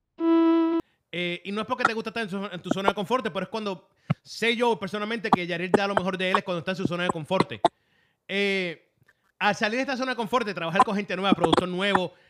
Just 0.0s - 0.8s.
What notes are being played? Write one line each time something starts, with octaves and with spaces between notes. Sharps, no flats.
E4